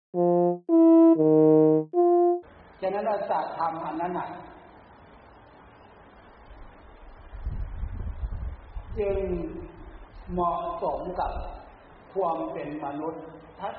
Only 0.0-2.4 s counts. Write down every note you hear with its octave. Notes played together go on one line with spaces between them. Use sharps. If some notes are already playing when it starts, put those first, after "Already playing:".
F3
E4
D#3
F4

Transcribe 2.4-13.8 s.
ฉะนั้นสัตธรรมอันนั้นน่ะจึงเหมาะสมกับความเป็นมนุษย์